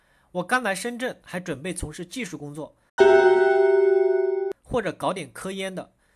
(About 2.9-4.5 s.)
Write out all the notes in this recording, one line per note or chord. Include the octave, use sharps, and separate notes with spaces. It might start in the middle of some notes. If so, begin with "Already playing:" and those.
F#4 G4 E5 G5 A#5 F#6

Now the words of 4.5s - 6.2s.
或者搞点科研的，